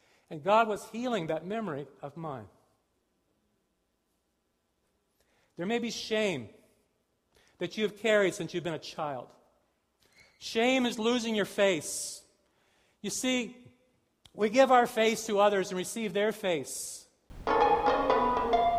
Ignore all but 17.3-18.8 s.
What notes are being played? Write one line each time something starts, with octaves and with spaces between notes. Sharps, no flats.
D#3 C#4 A4
E3 G#5
C#4 C5 D#5
B3 B4
A#3
F5